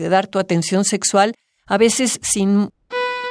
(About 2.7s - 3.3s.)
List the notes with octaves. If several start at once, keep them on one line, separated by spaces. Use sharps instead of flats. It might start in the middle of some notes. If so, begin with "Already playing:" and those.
B4